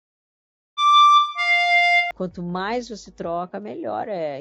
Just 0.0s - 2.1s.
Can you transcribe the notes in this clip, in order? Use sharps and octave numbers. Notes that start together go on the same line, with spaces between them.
D6
F5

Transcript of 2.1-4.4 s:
Quanto mais você troca, melhor é.